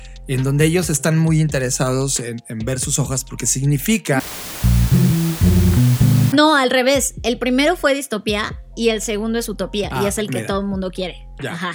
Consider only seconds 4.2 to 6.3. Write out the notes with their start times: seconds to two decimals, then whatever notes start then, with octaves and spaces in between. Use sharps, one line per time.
4.64 A#1
4.91 C3 F3 F#3
5.10 E3
5.41 A1 F2 F3 F#3
5.76 B2 B3
6.00 A#2 D3 G3 B3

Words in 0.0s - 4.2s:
en donde ellos están muy interesados en, en ver sus hojas porque significa...